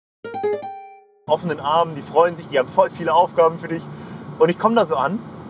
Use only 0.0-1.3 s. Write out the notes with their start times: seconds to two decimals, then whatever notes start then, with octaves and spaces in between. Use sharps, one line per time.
0.24 A#4
0.34 G5
0.43 G#4
0.53 D5
0.62 G5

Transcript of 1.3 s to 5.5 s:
offenen Armen, die freuen sich, die haben voll viele Aufgaben für dich. Und ich komme da so an